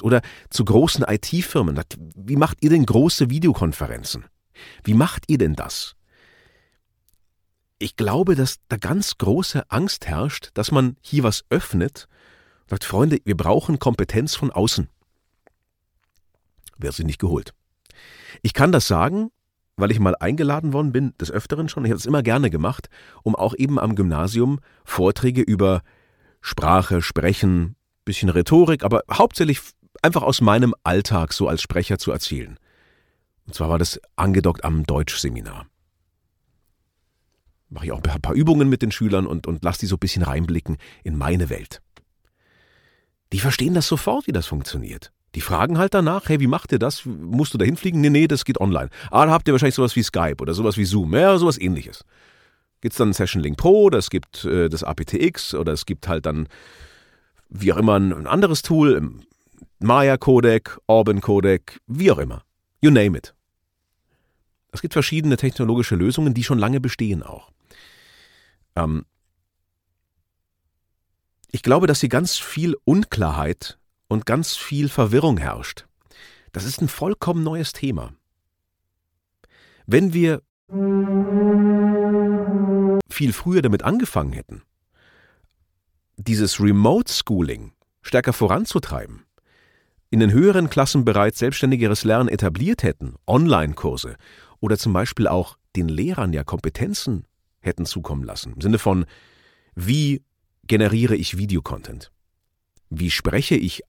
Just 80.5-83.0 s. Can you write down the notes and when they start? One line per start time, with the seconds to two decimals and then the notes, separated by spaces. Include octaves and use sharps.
80.72 G3
81.30 G#3
82.45 G3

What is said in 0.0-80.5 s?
Oder zu großen IT-Firmen, wie macht ihr denn große Videokonferenzen? Wie macht ihr denn das? Ich glaube, dass da ganz große Angst herrscht, dass man hier was öffnet und sagt, Freunde, wir brauchen Kompetenz von außen. Wer sie nicht geholt. Ich kann das sagen, weil ich mal eingeladen worden bin, des Öfteren schon, ich habe es immer gerne gemacht, um auch eben am Gymnasium Vorträge über Sprache, Sprechen, bisschen Rhetorik, aber hauptsächlich einfach aus meinem Alltag so als Sprecher zu erzählen. Und zwar war das angedockt am Deutschseminar. Mache ich auch ein paar Übungen mit den Schülern und, und lasse die so ein bisschen reinblicken in meine Welt. Die verstehen das sofort, wie das funktioniert. Die fragen halt danach, hey, wie macht ihr das? Musst du da hinfliegen? Nee, nee, das geht online. Ah, da habt ihr wahrscheinlich sowas wie Skype oder sowas wie Zoom. Ja, sowas ähnliches. Gibt's dann Session Link Pro oder es gibt äh, das aptX oder es gibt halt dann wie auch immer ein, ein anderes Tool, Maya Codec, Orban Codec, wie auch immer. You name it. Es gibt verschiedene technologische Lösungen, die schon lange bestehen auch. Ähm, ich glaube, dass hier ganz viel Unklarheit und ganz viel Verwirrung herrscht. Das ist ein vollkommen neues Thema. Wenn wir